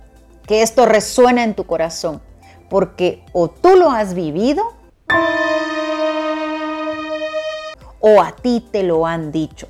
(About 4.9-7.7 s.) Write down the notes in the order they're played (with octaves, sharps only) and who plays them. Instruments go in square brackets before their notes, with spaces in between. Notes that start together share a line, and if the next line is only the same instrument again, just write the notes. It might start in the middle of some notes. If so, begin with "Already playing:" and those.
[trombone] D#4 [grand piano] E4 C6 A6 [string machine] D#5